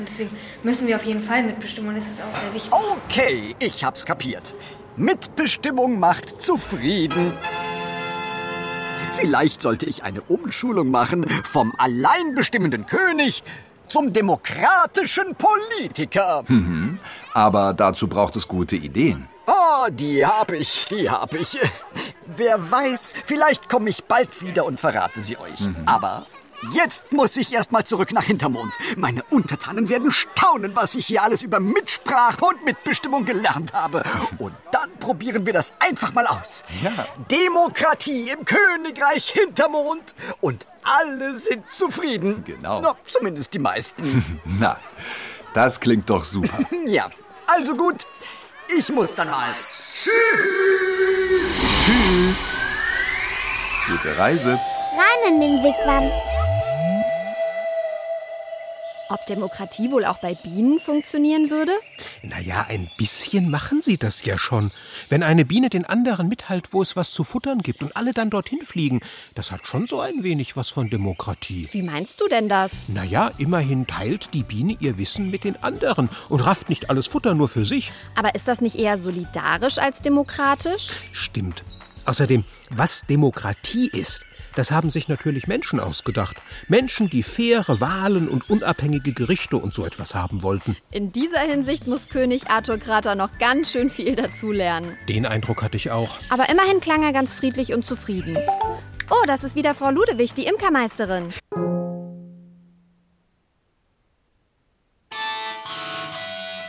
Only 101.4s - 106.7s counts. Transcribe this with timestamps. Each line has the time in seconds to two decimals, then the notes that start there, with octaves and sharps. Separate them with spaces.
101.52 F3 G#4
105.12 E4 A4 A5 D6
105.66 D#3 E4 F#5
106.12 F#2 E5